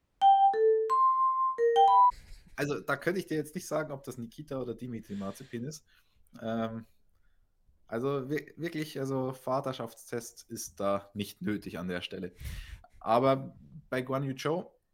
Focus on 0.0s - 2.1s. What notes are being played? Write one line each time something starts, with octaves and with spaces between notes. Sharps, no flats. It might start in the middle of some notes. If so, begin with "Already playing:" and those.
G5
A4
C6
A#4
G5
B5